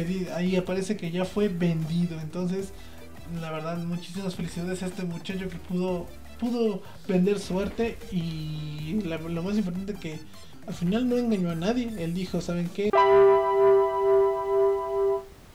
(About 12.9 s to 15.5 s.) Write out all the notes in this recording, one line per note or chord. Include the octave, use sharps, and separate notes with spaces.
G4 E5 B5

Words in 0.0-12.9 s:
ahí aparece que ya fue vendido, entonces la verdad, muchísimas felicidades a este muchacho que pudo, pudo vender suerte y lo más importante que al final no engañó a nadie. Él dijo, ¿saben qué?